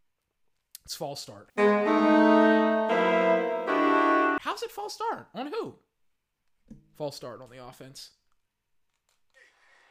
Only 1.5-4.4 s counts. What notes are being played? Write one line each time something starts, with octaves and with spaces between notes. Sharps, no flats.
G#3 B3
A3 D#4
F#3 A#3 B3 E4 C5 E5
D4 E4 F#4 G4 A4 D#5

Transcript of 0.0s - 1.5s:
It's false start.